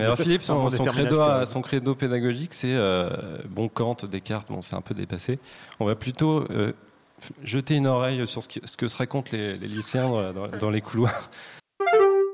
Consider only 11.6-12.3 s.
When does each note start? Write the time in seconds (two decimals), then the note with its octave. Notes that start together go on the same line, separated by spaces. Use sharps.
11.80 G4
11.86 F5
11.93 A4
11.99 G4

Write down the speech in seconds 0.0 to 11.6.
Mais alors Philippe, son, credo, à- son credo pédagogique, c'est euh, bon Kant, Descartes, bon c'est un peu dépassé. On va plutôt euh, jeter une oreille sur ce, qui- ce que se racontent les, les lycéens dans, dans- dans les couloirs.